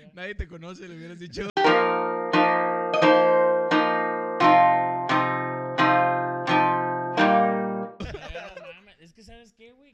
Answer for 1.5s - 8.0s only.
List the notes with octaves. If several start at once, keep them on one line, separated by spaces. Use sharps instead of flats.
G4
F3 A#3 D#4 A#4
F3 A#3 D#4
D#5
F3 A#3 D#4 C5
F3 A#3 D#4
C3 F3 D#4 F4
C3 F3 D#4
C3 F3 D#4 F4
C3 F3 D#4
A#2 G3 A#3 D#4